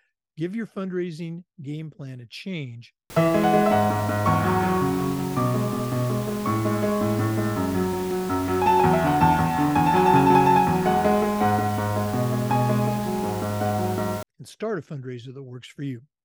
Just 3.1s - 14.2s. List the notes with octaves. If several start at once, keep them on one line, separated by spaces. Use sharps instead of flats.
E3 E5
G#3
F#5
G#3
E5
G#2 F#5
G#2
G#2
E2 C#6
F#3
F#3
C#3
C#3
F#3
B2 D6
G#3
B2
B2
G#3
G#3
A2 C#6
G#3
G#3
A2
A2
G#3
F#2
F#3
F#3
F#3
F#2
F#3
G#5
F#3 A5
E2 G#5
E5
D3 F#5
E2 A5
E2
D3
E2 G#5
A5
F#3 G#5
A5
C#3 G#5
F#3 A5
G#5
F#3 A5
G#5
E2
G#3 F#5
G#3
G#3
G#2 F#5
G#2
G#2
G#3
B2
G#3
B2 G#5
G#3
G#3
F#3
G#2
G#2
G#2 F#5
F#3
G#2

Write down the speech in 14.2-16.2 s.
and start a fundraiser that works for you.